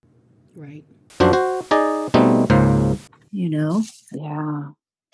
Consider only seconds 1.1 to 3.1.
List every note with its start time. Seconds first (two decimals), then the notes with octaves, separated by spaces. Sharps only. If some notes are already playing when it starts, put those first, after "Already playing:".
1.20 F#2 F3 D4 F#4 C5
1.33 F#4 C5
1.71 D#4 G#4 D5 D#5
2.14 B2 G3 A3 C4 D#4
2.50 C#2 G#2 C#3 A#3 C5